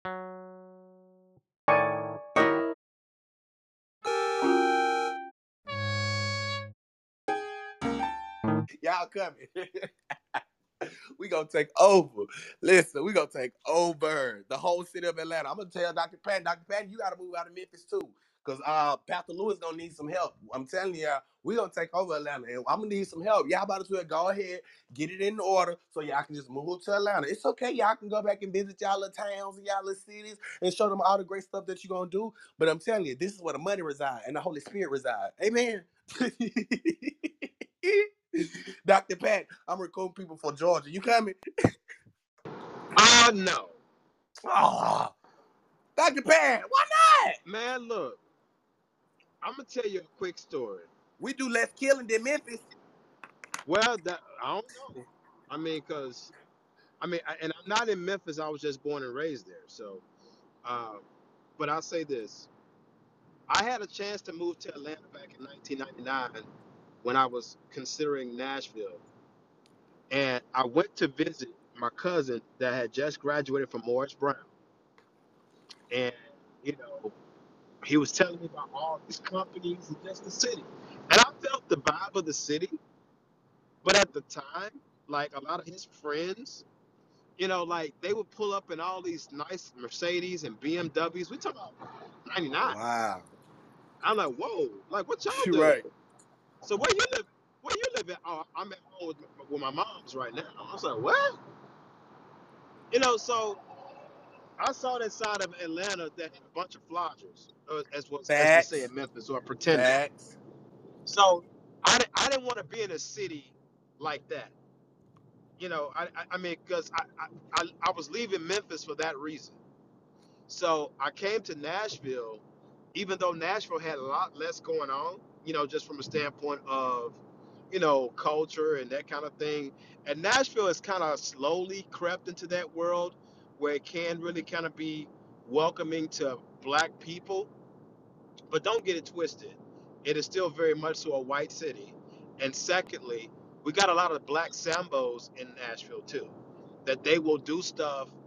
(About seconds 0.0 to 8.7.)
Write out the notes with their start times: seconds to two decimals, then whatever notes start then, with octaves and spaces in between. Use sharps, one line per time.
0.05 F#3
1.68 A2 D#3 D5 G#5 C#6
2.36 D#3 E4 F#4 G4 A#4 C#5 D#5
4.05 G4 A4 A#4 G#5 E6
4.42 C#4 F4 F#4 G5
5.69 G#2 C#5
7.28 G#4 G5
7.82 C#2 A#3
7.99 G5 A5
8.44 A2 D#3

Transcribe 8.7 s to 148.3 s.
Y'all coming. we gonna take over. Listen, we gonna take over the whole city of Atlanta. I'm gonna tell Dr. Patton, Dr. Patton, you gotta move out of Memphis too. Cause uh Pastor Lewis gonna need some help. I'm telling y'all, we gonna take over Atlanta. And I'm gonna need some help. Y'all about to do it. go ahead, get it in order so y'all can just move to Atlanta. It's okay, y'all can go back and visit y'all little towns and y'all little cities and show them all the great stuff that you're gonna do. But I'm telling you, this is where the money reside and the Holy Spirit reside. Amen. Dr. Pat, I'm recruiting people for Georgia. You coming? Oh no, Oh, Dr. Pat, why not? man! Look, I'm gonna tell you a quick story. We do less killing than Memphis. Well, that I don't know. I mean, cause I mean, I, and I'm not in Memphis. I was just born and raised there. So, uh, but I'll say this: I had a chance to move to Atlanta back in 1999 when I was considering Nashville, and I went to visit my cousin that had just graduated from Morris Brown, and you know, he was telling me about all these companies and just the city, and I felt the vibe of the city. But at the time, like a lot of his friends You know, like they would pull up in all these nice Mercedes and BMWs. We talk about 99. Wow. I'm like, whoa, like what y'all doing? right. So where you live? Where you live at? Oh, I'm at home with, with my mom's right now. I was like, what? You know, so I saw that side of Atlanta that had a bunch of flodgers, uh, as what as we say in Memphis, or pretenders. Facts. So I, di- I didn't want to be in a city like that. You know, I I, I mean, because I, I I I was leaving Memphis for that reason. So I came to Nashville, even though Nashville had a lot less going on, you know, just from a standpoint of, you know, culture and that kind of thing. And Nashville has kind of slowly crept into that world where it can really kind of be welcoming to black people but don't get it twisted. It is still very much so a white city. And secondly, we got a lot of black Sambos in Nashville too, that they will do stuff